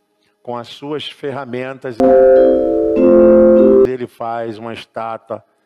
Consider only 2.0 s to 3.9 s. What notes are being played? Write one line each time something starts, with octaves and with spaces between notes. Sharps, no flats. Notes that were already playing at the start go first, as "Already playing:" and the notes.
Already playing: C4 G4 C5 F5
E4 A4 D5
A3 C4 F4 C5
C4 E4 G4